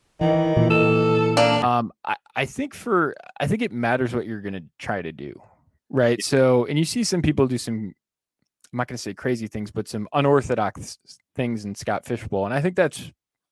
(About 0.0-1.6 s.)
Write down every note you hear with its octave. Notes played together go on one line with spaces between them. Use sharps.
D#3 E3
A#2 E3
A4
A#3 D4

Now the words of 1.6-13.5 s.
Um, I, I think for, I think it matters what you're going to try to do, right? So, and you see some people do some I'm not going to say crazy things, but some unorthodox things in Scott Fishbowl, and I think that's